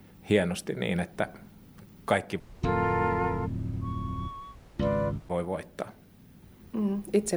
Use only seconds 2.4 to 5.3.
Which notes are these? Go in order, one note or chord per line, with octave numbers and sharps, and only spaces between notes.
D1 F2 A2 F4 A4 A#4
C#6
G#1 C#2 F4 B4 D5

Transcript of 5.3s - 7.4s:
voi voittaa. Mm, itse